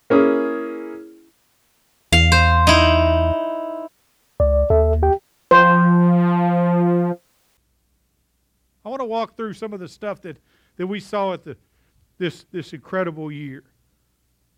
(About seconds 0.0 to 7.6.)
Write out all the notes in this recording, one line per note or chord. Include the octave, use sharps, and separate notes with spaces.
A#3 C#4 E4 G#4
E2 F5
C5
D#4 E4
C#2 D5
D#2 A4 E5
G4 G5
F3 C5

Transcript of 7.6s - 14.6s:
I want to walk through some of the stuff that, that we saw at the, this, this incredible year.